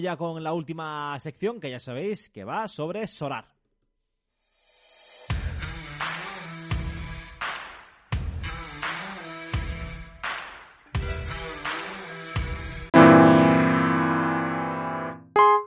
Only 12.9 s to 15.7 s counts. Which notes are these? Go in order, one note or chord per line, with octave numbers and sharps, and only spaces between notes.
G2 A#2 E3 C4 E4
G#4 C6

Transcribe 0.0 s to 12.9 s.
ya con la última sección que ya sabéis que va sobre Solar.